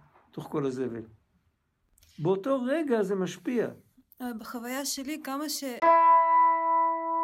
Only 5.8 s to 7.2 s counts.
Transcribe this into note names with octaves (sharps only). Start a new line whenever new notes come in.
E4